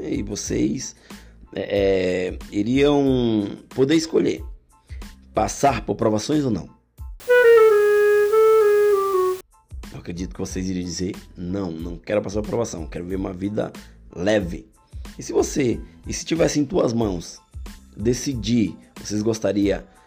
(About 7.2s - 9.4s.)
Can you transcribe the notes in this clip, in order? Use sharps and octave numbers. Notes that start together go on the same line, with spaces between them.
B4
A#4
A4
G#4
A4
G#4
G4
F#4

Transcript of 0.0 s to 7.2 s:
E vocês é, é, iriam poder escolher passar por provações ou não?